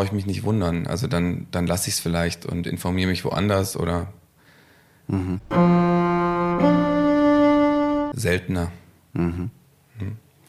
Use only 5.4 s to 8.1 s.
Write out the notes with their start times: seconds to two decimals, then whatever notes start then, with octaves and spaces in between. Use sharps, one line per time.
5.51 F3
6.61 D4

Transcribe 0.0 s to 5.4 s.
ich mich nicht wundern. Also dann, dann lasse ich es vielleicht und informiere mich woanders oder mhm.